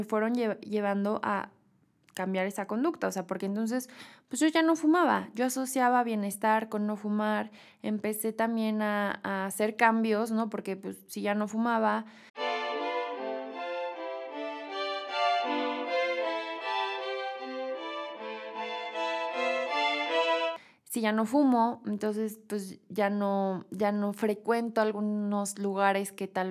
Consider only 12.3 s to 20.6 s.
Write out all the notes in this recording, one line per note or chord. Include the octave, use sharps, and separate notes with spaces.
B3 F4 A4 D5
D4 F4 B4
A3 C4 G4
F4 C5 F5 A5
E4 G4 C5
D4 A4 E5
G4 D5 G5
G4 D5 F5 A5
B3 D4 F4
F4 C5 F5
E4 A4 E5
G4 B4 E5 A5
G4 C5 G5
C4 G4 C5
E4 A4 D5
A3 E4 A4 C5
A3 E4 B4 F5 A5
E4 B4 E5 A5
B3 F4 C5 E5
D4 A4 D5 F5 A5
E4 B4 E5